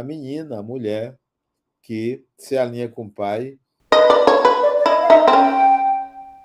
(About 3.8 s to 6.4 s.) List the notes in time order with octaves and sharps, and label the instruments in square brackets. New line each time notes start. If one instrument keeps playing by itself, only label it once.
[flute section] B4 [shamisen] D#5
[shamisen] D5
C#5
B4
[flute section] D5
D5
[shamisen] E4 [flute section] D#5
[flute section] F5
[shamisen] D#4 [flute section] E5
[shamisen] C4
[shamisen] C#4 [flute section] G5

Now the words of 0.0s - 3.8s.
menina, a mulher, que se alinha com o pai